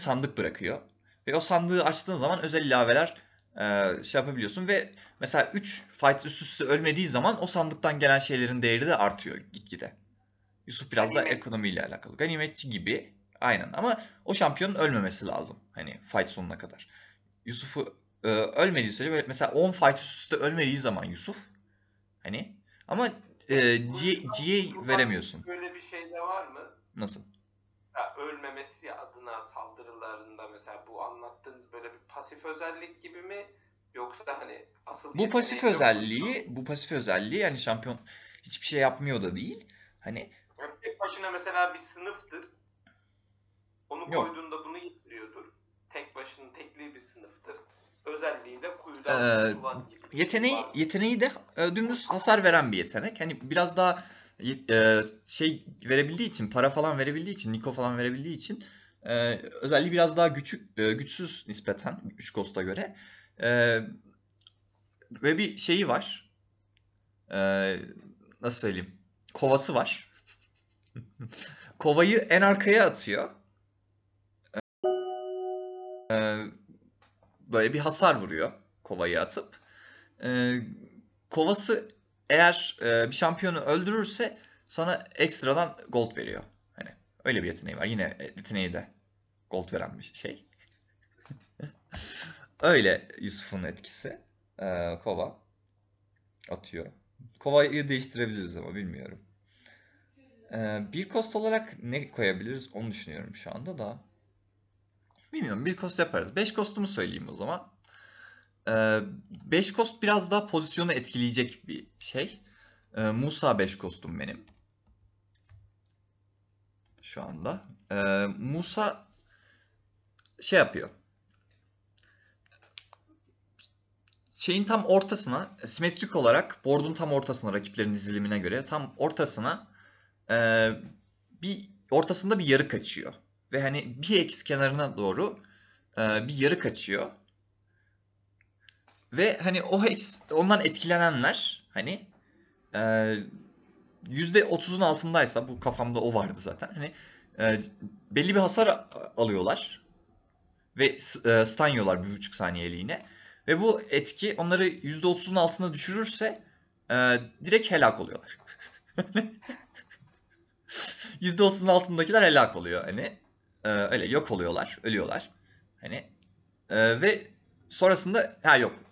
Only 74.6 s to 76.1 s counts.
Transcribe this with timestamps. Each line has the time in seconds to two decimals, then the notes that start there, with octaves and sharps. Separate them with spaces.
74.84 F#4 D#5 F#5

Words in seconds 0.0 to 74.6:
sandık bırakıyor. Ve o sandığı açtığın zaman özel ilaveler e, şey yapabiliyorsun ve mesela 3 fight üst üste ölmediği zaman o sandıktan gelen şeylerin değeri de artıyor gitgide. Yusuf biraz da ekonomiyle alakalı. Ganimetçi gibi aynen ama o şampiyonun ölmemesi lazım. Hani fight sonuna kadar. Yusuf'u e, ölmediği sürece böyle mesela 10 fight üst üste ölmediği zaman Yusuf hani ama e, G, G'ye veremiyorsun. Böyle bir şey de var mı? Nasıl? Ölmemesi adına saldırılarında mesela bu anlattığınız böyle bir pasif özellik gibi mi? Yoksa hani asıl Bu pasif yok mu? özelliği, bu pasif özelliği yani şampiyon hiçbir şey yapmıyor da değil. Hani tek başına mesela bir sınıftır. Onu Yok. koyduğunda bunu getiriyordur. Tek başına tekli bir sınıftır. Özelliğiyle kuyudan Ee, gibi. yeteneği yeteneği de e, dümdüz hasar veren bir yetenek. Hani biraz daha e, şey verebildiği için, para falan verebildiği için, Niko falan verebildiği için e, özelliği biraz daha küçük, e, güçsüz nispeten 3 Ghost'a göre. E, ve bir şeyi var. Nasıl söyleyeyim? Kovası var. Kovayı en arkaya atıyor.